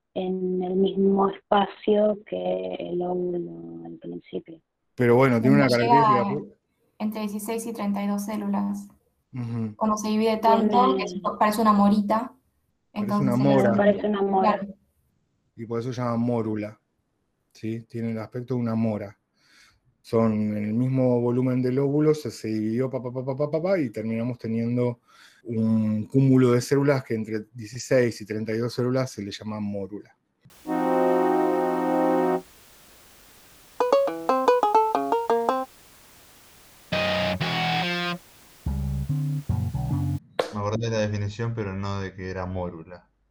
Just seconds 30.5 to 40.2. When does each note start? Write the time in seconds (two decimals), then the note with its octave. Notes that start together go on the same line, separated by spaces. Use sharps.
30.67 F3 C4 D#4 F#4
33.80 B4
33.93 C#5
34.07 E3
34.29 C4
34.48 B4
34.63 G#4
34.75 A4
34.95 C#3
35.12 A#4
35.30 A#3
35.49 C4
36.93 F#2 D#4
37.41 E2 F#4
37.82 F3
38.66 C#2 C#3 E3 G3
39.09 D3 C4
39.49 F#2 A#2 C#3 F3
39.74 B1 D3
39.91 F#2 C#3 B3 D4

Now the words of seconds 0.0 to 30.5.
en el mismo espacio que el óvulo al principio. Pero bueno, tiene una característica. Entre 16 y 32 células. Cuando se divide tanto, parece una morita. Entonces, una mora. Parece una mora. Y por eso se llama mórula. ¿sí? Tiene el aspecto de una mora. Son en el mismo volumen del óvulo, se, se dividió pa, pa, pa, y terminamos teniendo un cúmulo de células que entre 16 y 32 células se le llama mórula.